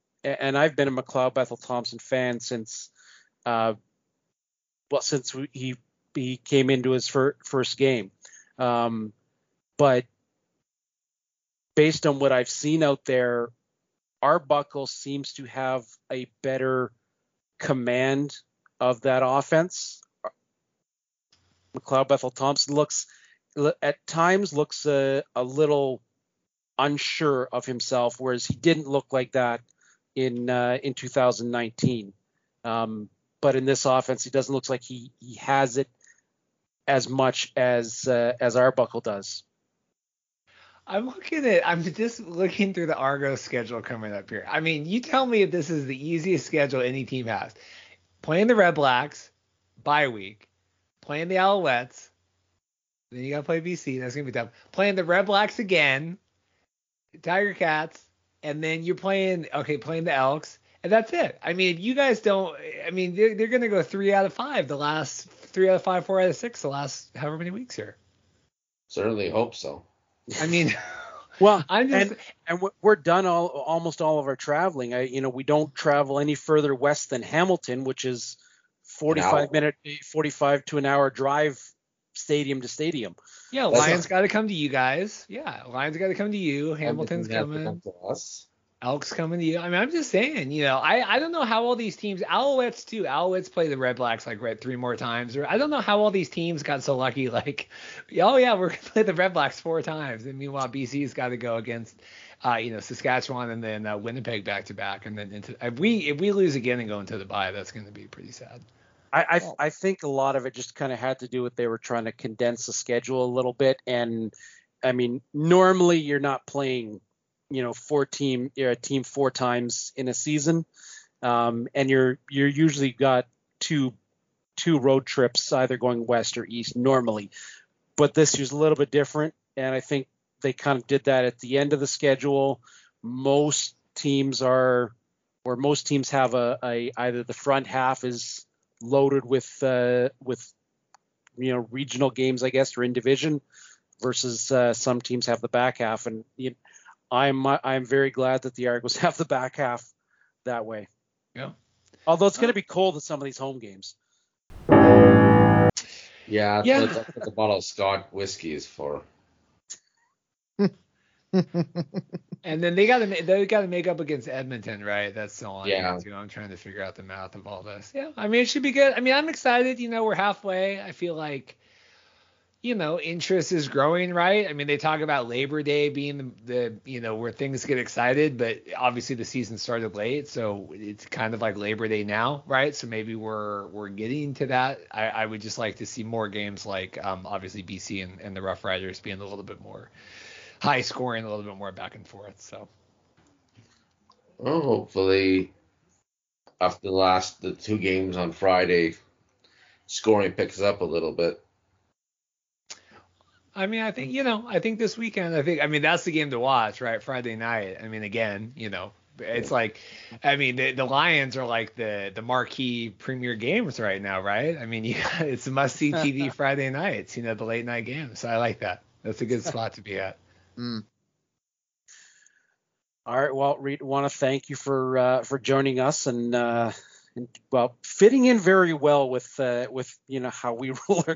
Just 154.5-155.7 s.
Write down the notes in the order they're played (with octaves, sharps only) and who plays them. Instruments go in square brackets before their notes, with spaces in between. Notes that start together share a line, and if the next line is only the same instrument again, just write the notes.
[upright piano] A1 G2 E3